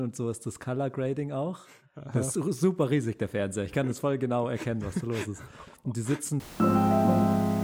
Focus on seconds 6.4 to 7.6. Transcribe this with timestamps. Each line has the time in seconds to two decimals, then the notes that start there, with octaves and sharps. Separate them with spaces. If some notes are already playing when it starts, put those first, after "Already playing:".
6.60 G#2 F3 G#3 C4 E6
6.75 G5
6.91 E5
7.05 G#2 F3 G#3 C4